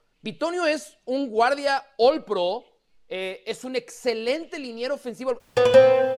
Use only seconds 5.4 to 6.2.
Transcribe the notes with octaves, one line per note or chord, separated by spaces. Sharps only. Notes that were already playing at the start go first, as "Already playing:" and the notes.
B3
B4
C4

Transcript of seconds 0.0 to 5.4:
Bitonio es un guardia all pro, eh, es un excelente liniero ofensivo.